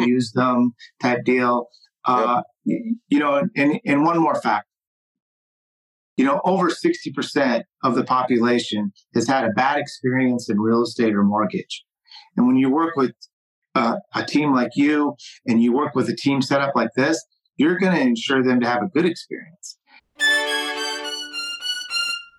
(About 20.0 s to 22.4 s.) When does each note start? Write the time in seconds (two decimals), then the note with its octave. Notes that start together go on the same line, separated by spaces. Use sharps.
20.20 D4 F#4 A4 A6
20.48 G#6
20.77 G6
21.05 F#6
21.33 F6
21.62 F#6
21.90 F6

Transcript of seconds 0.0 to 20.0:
used them type deal. Uh, yep. You know, and, and one more fact. You know, over 60% of the population has had a bad experience in real estate or mortgage. And when you work with uh, a team like you and you work with a team set up like this, you're going to ensure them to have a good experience.